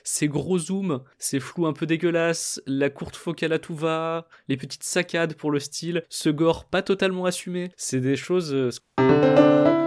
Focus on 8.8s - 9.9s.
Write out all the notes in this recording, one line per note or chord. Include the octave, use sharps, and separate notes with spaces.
C3
D3
C4
D4
E4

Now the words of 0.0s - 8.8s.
Ces gros zooms, ces flous un peu dégueulasses, la courte focale à tout va, les petites saccades pour le style, ce gore pas totalement assumé, c'est des choses, euh, ce